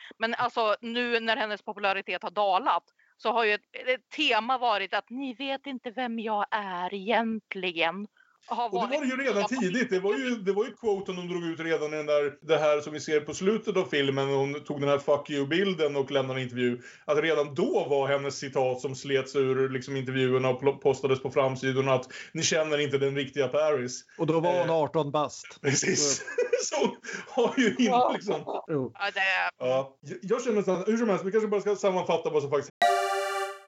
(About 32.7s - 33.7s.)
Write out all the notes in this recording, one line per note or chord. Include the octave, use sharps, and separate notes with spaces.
G4 D5 F5 F6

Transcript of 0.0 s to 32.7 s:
Men alltså nu när hennes popularitet har dalat så har ju ett, ett tema varit att ni vet inte vem jag är egentligen. Och det var det ju redan tidigt. Det var ju, det var ju quoten hon drog ut redan i den där, det här som vi ser på slutet av filmen. Hon tog den här fuck you-bilden och lämnade en intervju. Att redan då var hennes citat som slets ur liksom, intervjuerna och postades på framsidorna att ni känner inte den riktiga Paris. Och då var hon Eh. 18 bast. Precis. Hon har ju inte liksom... Ja, det Ja, jag- känner att hur som helst, vi kanske bara ska sammanfatta vad som faktiskt